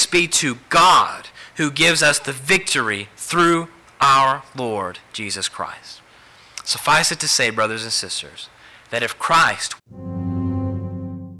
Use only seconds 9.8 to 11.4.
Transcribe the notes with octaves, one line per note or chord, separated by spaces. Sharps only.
G1 F2 F#3 C4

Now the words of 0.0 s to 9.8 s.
be to God who gives us the victory through our Lord Jesus Christ. Suffice it to say, brothers and sisters, that if Christ